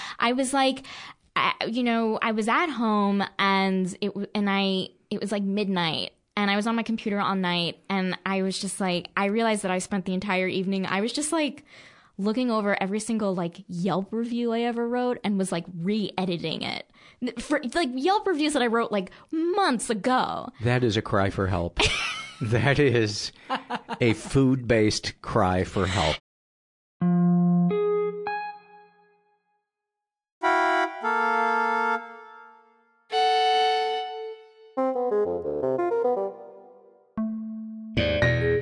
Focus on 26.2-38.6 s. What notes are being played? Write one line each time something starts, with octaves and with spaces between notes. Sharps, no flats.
F3
G#4
G#5
E4 F#4 F5 G5 B5
A#3 A4 F5
A4 F#5
C4
B3
G#3
F2
D2
C3
F4
A#4
B3
G3
A3
D#2 G#2 D5
E2 B2 A#6
G#4